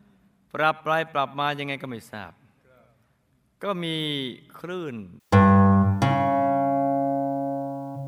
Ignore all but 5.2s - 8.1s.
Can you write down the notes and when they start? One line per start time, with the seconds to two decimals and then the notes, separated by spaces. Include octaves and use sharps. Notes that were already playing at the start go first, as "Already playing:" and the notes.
5.32 G2
6.02 C#3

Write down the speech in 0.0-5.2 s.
ปรับไปปรับมายังไงก็ไม่ทราบก็มีคลื่น